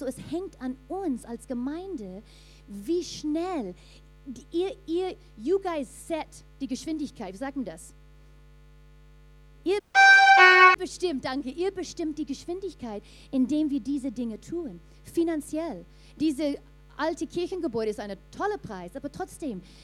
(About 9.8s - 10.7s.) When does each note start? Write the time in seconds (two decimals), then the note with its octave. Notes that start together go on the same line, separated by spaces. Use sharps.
9.95 G5
10.37 F#4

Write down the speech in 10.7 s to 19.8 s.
bestimmt, danke, ihr bestimmt die Geschwindigkeit, indem wir diese Dinge tun. Finanziell. Diese alte Kirchengebäude ist ein toller Preis, aber trotzdem